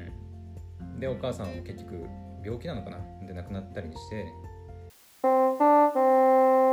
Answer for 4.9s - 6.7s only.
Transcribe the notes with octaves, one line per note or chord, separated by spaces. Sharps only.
C4
D4
C4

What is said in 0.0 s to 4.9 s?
うん、でお母さんは結局病気なのかな？で亡くなったりにして